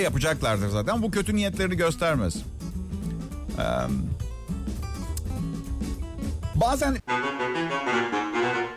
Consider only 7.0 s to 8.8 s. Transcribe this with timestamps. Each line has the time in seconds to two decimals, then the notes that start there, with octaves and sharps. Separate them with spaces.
7.08 B2
7.23 C#3
7.39 B2
7.54 E3
7.70 C#3
7.86 B2
7.91 A#2
8.12 G#2
8.34 A#2
8.42 B2
8.52 A#2